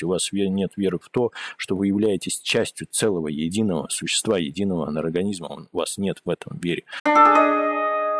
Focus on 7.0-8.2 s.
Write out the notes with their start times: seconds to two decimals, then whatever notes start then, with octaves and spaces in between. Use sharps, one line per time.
7.05 D4
7.15 A4
7.25 G#4
7.35 D#5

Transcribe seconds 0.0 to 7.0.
У вас нет веры в то, что вы являетесь частью целого единого существа, единого организма. У вас нет в этом веры.